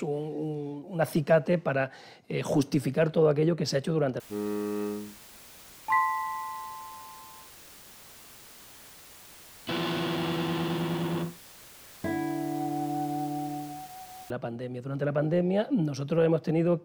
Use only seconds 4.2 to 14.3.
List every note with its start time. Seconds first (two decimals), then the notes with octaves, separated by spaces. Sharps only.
4.31 G#2
5.88 A5 C6 B6
9.69 E3 F3 B3 E4
12.04 D3 E4 F#5